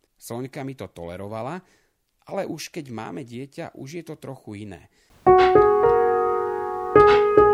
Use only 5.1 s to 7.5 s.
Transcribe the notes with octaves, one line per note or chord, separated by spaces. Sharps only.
F#4
G#4
A#4
G#4
G#4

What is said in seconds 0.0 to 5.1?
Soňka mi to tolerovala, ale už keď máme dieťa, už je to trochu iné.